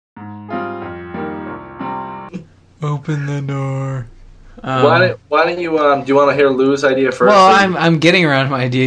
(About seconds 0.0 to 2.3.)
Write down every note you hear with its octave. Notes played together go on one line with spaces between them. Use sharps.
G#2
G3 C4 F4 G#4
F2
D#3 G3 A#3
C2
C3 G3 C4